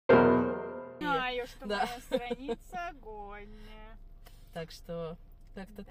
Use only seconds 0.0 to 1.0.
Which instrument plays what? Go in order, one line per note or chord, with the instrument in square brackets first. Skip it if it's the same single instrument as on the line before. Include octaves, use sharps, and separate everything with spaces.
[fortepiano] E2 B2 F#3 A#4 C5